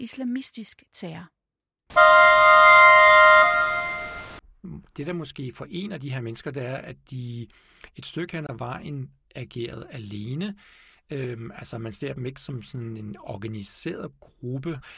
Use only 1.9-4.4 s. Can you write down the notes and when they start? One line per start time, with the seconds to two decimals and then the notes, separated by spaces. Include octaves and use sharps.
1.97 D#5 F5 C6